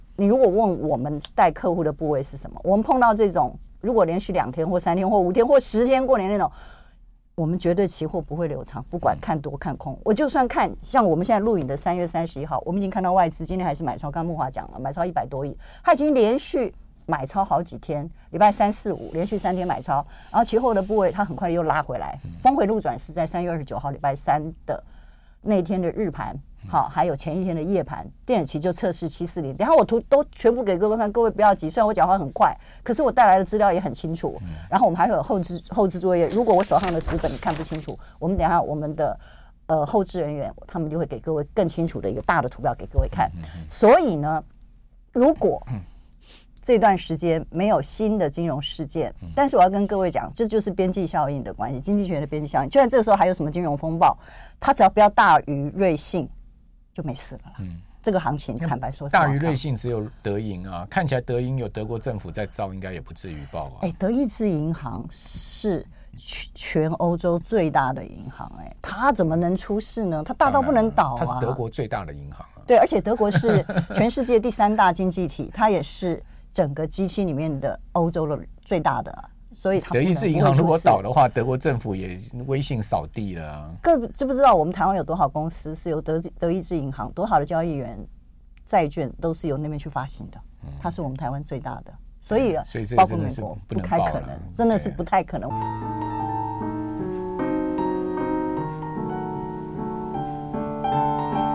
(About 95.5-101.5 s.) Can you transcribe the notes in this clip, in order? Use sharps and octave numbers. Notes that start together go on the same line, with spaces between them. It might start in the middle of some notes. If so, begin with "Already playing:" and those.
Already playing: A2 A5
A#5
A3 D#4 A5
A#5
A5
A2 G5
A5
A3 D#4
F#3
C4 D#4
F#3 A#5
C4 D#4
D#3 A#5
A#5
F#3 A3
F#5
D#3
F#3 A3
D3 G5
A3 D4
G5
D3 A5
A#5
A3 D4 G5